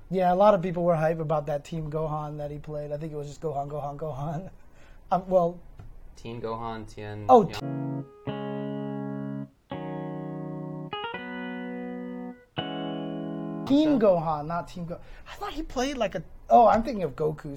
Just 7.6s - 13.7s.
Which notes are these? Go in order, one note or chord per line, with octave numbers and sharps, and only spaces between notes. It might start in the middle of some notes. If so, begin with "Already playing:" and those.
Already playing: C#3 E3 A#3 C#4 G#4
C#3 G#3 C#4
D#3 F#3 C#4
G#4
A#4
F#3 B3 B4
E3 G#3 C#4 F#5